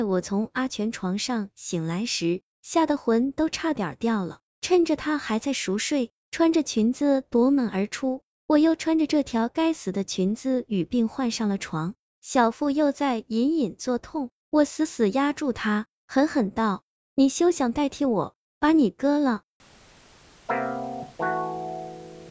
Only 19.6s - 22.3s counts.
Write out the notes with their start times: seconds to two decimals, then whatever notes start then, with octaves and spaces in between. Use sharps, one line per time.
20.49 C3 A#3 B3 A#4 E5 F5
21.19 E3 A3 F#4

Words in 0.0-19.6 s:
我从阿全床上醒来时，吓得魂都差点掉了。趁着他还在熟睡，穿着裙子夺门而出。我又穿着这条该死的裙子与病患上了床，小腹又在隐隐作痛。我死死压住他，狠狠道：“你休想代替我，把你割了，